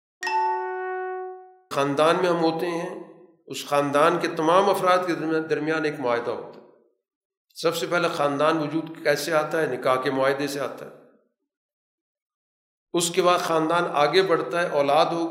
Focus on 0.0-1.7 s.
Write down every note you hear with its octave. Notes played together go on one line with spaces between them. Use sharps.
F#4 A5 A#6